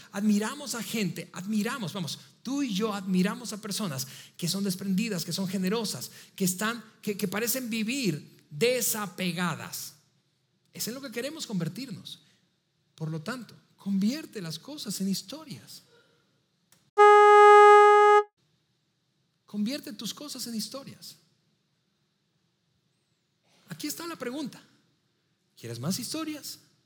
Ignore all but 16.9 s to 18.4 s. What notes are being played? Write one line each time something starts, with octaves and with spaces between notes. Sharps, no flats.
G#4